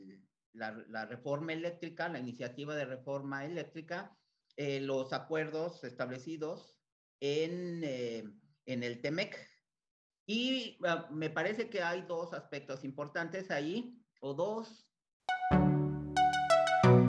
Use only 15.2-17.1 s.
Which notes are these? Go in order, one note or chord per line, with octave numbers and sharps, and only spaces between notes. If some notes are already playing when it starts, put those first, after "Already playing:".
F#5
D2 D3 F#3
F#5
F#5
E5
F#5
B2 F#3 D6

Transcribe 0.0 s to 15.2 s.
la, reforma eléctrica, la iniciativa de reforma eléctrica, eh, los acuerdos establecidos en, eh, en el TEMEC. Y ah, me parece que hay dos aspectos importantes ahí, o dos,